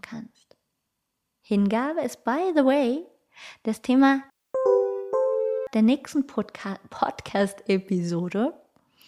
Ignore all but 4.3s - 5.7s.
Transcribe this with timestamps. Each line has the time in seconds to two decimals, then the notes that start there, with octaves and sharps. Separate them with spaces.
4.54 C5
4.66 G4 B4
5.13 A4 C5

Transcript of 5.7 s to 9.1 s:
der nächsten Podca Podcast-Episode.